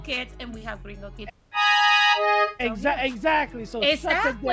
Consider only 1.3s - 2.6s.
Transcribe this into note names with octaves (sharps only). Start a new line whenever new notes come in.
G#5 A#5 B5 D#6
G#4 D#5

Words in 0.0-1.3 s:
with. kids, and we have gringo kids.